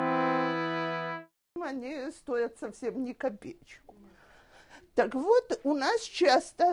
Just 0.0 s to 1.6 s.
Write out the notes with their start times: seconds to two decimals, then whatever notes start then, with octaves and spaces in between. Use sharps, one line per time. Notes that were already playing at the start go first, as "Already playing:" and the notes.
Already playing: E3 B3 C4 E4